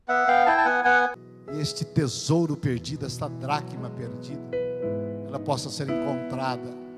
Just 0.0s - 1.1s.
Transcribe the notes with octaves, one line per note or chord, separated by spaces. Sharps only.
B3 E5 F#5
B3 F5 G5
E4 G5 A5
A5
B3 F#5 G#5
B3 F#5 G#5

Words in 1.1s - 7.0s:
E este tesouro perdido, esta dracma perdida, ela possa ser encontrada